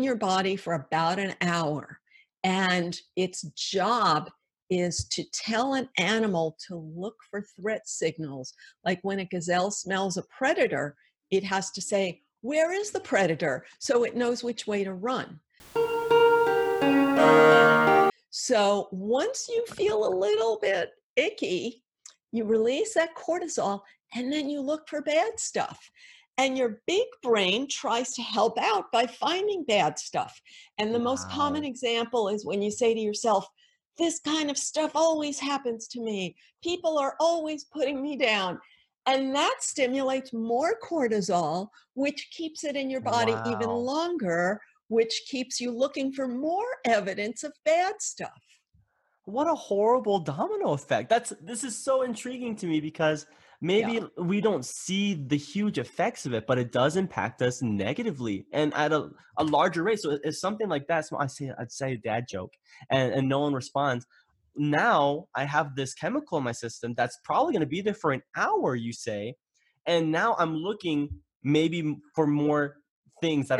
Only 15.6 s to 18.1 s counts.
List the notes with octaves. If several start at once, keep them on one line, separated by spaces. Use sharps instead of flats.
A#4
A#4
G4
C#4
D#3 A#3
A#3
G4